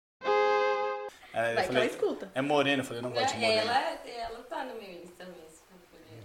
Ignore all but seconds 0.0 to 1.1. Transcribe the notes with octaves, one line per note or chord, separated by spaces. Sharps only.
G#4 C5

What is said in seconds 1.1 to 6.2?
É, eu Vai que falei, ela escuta. é morena, eu falei, eu não gosto de É, morena. ela, ela tá no meu Insta mesmo.